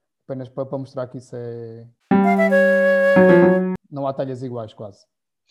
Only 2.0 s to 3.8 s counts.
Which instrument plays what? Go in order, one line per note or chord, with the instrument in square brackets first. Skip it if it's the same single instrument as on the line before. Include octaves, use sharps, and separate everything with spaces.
[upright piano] G3
[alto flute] F5
E5
C#5
[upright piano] F#3
F3
F#3